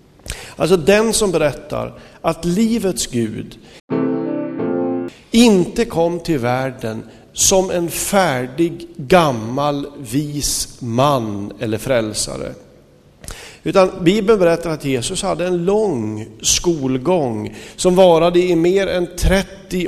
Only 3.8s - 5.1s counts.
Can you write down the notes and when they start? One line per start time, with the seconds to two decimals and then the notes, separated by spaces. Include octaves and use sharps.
3.90 C3 E3 A3 C4
4.25 D4
4.58 A#2 F3 A3 C4